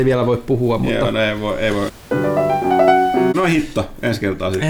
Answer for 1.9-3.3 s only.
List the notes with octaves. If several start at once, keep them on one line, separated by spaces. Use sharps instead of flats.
G2 D3 F#3 B4
D5
E5
G5
F#2 F#3 G5
F#5
E5
F#5
C3 F#3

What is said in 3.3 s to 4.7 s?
No hitto, ensi kertaa sitten.